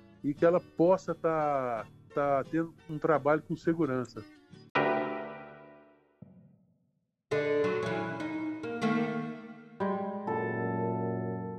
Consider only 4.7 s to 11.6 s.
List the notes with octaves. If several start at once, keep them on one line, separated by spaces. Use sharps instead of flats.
D2 G4 A#4 B4 E5
D3 A4 D#5
F#3
E3 C#4
D#4
A#3
D#3 A3 A#3
G3 G#3
F#2 A#2 A4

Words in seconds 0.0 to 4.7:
e que ela possa estar tá, tá tendo um trabalho com segurança.